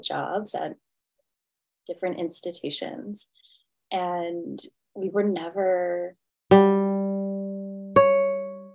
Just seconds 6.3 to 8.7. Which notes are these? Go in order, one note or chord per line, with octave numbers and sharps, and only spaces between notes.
G3
C#5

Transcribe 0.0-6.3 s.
jobs at different institutions and we were never